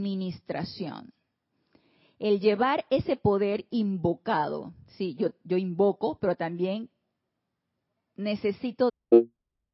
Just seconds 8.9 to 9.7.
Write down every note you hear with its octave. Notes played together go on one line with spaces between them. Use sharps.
A#2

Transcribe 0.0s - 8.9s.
ministración. El llevar ese poder invocado, sí, yo, yo invoco, pero también necesito